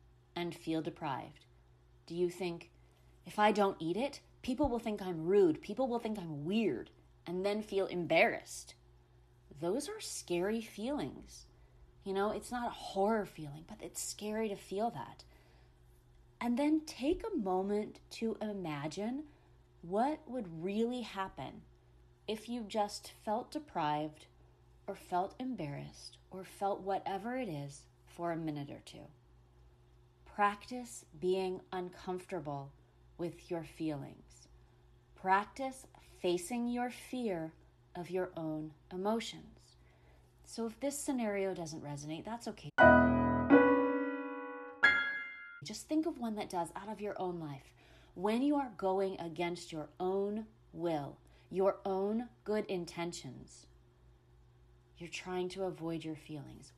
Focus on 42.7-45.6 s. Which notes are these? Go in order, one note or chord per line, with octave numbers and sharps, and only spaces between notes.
E1 E4 D#5 F#5 B5 F#6
C#4 D4 B4
F6 G#6 C7